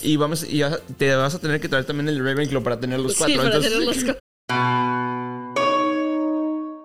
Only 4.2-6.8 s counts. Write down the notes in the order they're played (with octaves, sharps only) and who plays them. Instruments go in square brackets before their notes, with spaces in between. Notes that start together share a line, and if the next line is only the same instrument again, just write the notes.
[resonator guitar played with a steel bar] B2
[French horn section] D#4 [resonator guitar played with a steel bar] C#5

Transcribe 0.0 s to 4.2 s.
Y vamos, y te vas a tener que traer también el Ravenclaw para tener los Sí, cuatro. para entonces, tener los